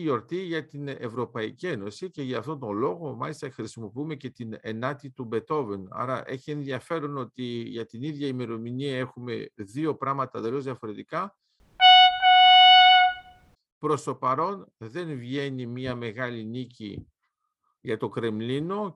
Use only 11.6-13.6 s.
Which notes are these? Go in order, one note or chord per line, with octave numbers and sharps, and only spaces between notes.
F#5
F#5